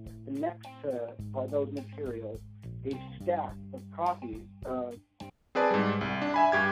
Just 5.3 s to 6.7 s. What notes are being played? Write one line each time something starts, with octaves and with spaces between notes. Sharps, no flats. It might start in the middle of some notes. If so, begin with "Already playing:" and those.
C4 G#4 B4 D5 A5
G#2 G3
C2
D4
E5 G#5 B5
G2 G4 G#6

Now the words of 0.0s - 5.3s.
next to uh, those materials a stack of copies of,